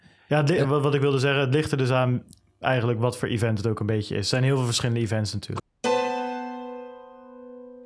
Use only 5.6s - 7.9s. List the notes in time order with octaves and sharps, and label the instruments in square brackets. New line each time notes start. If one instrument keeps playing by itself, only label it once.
[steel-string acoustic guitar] B3 B4 C5 A5